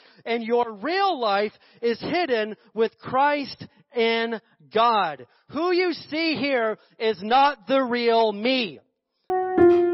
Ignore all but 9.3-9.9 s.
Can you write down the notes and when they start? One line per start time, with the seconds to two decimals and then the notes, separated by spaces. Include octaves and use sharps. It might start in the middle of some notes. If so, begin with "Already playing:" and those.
Already playing: F#4
9.58 F4